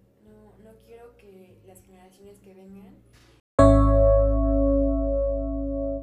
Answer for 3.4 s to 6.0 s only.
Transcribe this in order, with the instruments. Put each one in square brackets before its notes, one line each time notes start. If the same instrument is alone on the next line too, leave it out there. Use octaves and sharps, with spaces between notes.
[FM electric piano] G#1 C#4 C#5 E5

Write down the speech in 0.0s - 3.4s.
no, no quiero que las generaciones que vengan